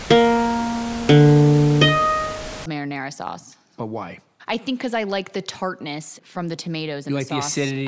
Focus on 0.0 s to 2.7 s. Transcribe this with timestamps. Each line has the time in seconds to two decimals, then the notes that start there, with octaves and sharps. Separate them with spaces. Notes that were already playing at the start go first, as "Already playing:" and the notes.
0.10 A#3
1.09 D3
1.81 D#5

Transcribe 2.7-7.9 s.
marinara sauce. But why? I think because I like the tartness from the tomatoes and You like the sauce. acidity?